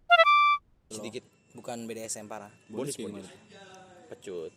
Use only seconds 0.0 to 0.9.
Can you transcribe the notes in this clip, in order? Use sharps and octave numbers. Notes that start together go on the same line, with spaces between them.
F5
E5
D6